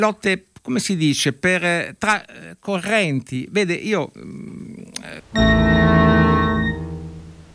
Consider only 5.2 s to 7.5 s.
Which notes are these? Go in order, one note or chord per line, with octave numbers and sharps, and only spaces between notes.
A1 E2 D#3 A3 A#6